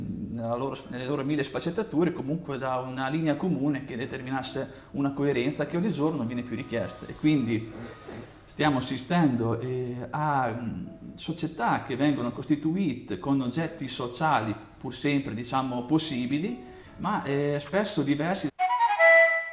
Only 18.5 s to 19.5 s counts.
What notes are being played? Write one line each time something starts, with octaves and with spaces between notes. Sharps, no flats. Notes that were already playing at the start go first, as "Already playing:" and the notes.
F#5
B5
A#5
G#5
E5